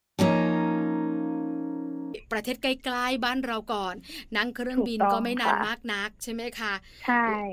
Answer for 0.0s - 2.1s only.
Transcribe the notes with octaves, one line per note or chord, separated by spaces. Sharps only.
F3 A#3 C#4 D#4